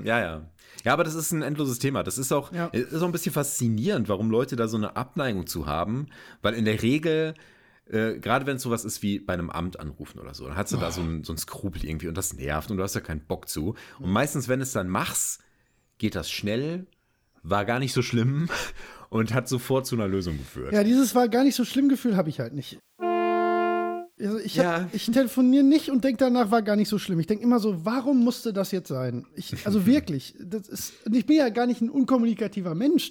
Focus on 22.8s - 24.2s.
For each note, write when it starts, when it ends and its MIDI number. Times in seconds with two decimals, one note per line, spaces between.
23.02 23.98 57
23.02 23.98 65